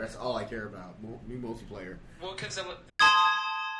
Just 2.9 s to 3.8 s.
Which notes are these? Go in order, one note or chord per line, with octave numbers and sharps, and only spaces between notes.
A5 C6 D#6 G#6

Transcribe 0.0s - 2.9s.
That's all I care about. Mo- New multiplayer. Well, because